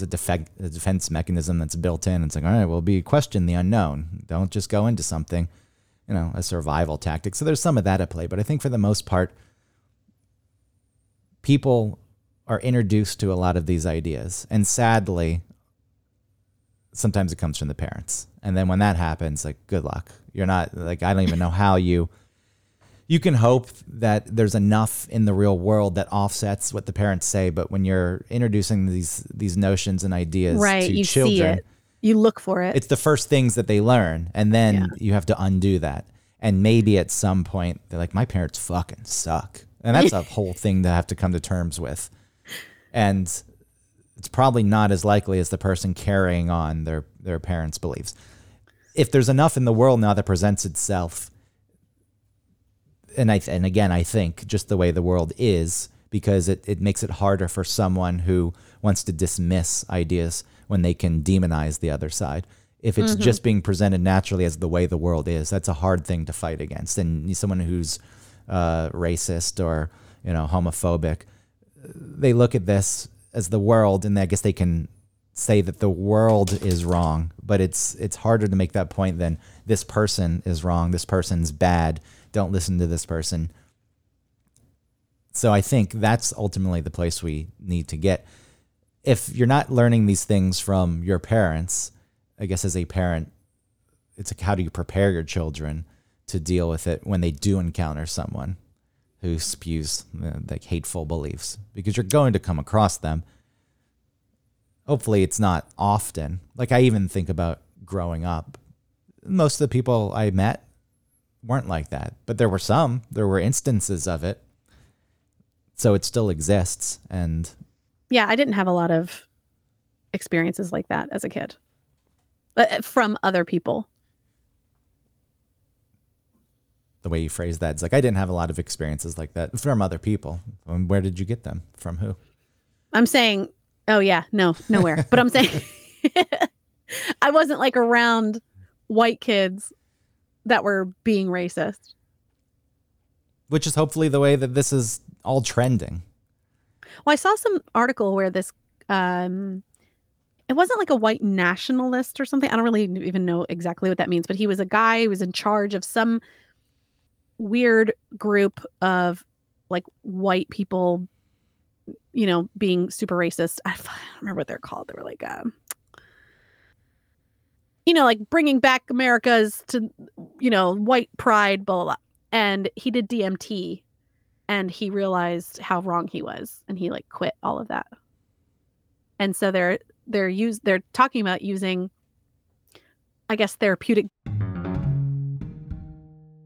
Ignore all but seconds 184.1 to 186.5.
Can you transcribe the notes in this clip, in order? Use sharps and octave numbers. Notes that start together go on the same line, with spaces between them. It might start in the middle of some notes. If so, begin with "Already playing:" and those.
G#2
F#2
F2
F#2
D#3
C#3
D#3
D#3